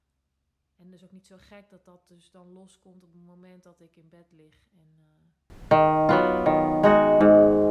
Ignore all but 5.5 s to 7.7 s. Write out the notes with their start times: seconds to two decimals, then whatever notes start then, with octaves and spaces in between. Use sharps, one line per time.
5.71 D#3
6.09 F#3 B3 F4
6.46 D#3
6.83 G#3 D#4 F#4
7.21 G#2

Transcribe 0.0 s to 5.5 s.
En dus ook niet zo gek dat dat dus dan loskomt op het moment dat ik in bed lig. En uh,